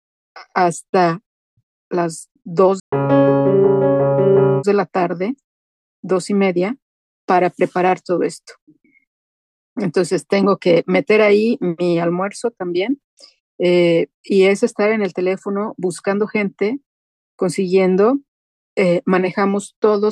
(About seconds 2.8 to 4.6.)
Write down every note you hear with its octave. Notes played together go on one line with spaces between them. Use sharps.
C#3
C#4
C#3
G3
C#3
C#4
C#3
G3
C#3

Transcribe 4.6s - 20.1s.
de la tarde, dos y media, para preparar todo esto. Entonces tengo que meter ahí mi almuerzo también eh, y es estar en el teléfono buscando gente, consiguiendo, eh, manejamos todo,